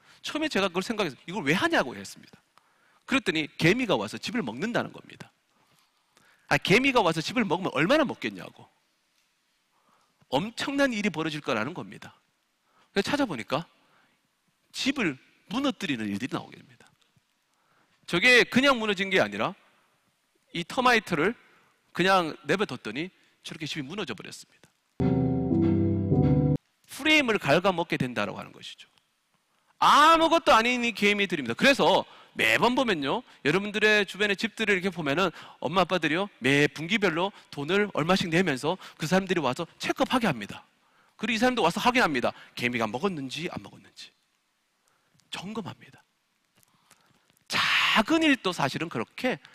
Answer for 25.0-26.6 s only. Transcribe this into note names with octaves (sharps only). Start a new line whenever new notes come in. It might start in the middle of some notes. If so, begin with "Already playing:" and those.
Already playing: E2 C3 F#3 B3
G2 E3 B3 E4
D2 C3 G3 B3 D4